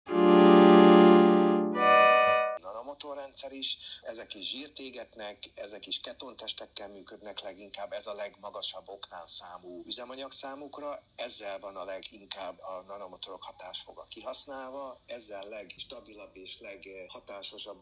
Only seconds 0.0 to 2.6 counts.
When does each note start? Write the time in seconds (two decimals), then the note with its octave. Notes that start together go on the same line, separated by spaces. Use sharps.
0.12 F#3 A3 D4 F4 G4 G#4
1.77 B4 D5 D#5 F#5